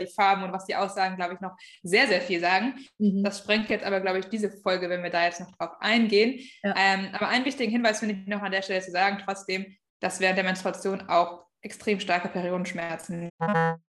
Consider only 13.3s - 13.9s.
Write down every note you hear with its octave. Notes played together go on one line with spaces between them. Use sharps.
E3
G#3
E3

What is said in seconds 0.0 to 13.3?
die Farben und was die aussagen, glaube ich, noch sehr, sehr viel sagen. Mhm. Das sprengt jetzt aber, glaube ich, diese Folge, wenn wir da jetzt noch drauf eingehen. Ja. Ähm, aber einen wichtigen Hinweis finde ich noch an der Stelle zu sagen, trotzdem, dass während der Menstruation auch extrem starke Periodenschmerzen